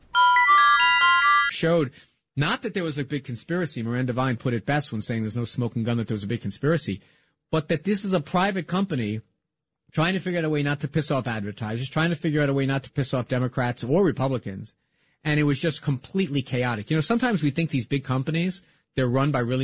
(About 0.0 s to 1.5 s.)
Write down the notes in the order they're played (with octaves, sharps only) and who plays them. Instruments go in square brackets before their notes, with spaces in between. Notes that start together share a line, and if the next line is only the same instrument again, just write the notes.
[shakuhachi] B5 [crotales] F6
[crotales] B6
[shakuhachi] D6
[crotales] G#6
[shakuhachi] B5 [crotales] F7
[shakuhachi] C6 [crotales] F6
[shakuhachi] D6 [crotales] B6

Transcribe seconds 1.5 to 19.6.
showed not that there was a big conspiracy. Miranda Devine put it best when saying there's no smoking gun that there was a big conspiracy, but that this is a private company trying to figure out a way not to piss off advertisers, trying to figure out a way not to piss off Democrats or Republicans. And it was just completely chaotic. You know, sometimes we think these big companies, they're run by really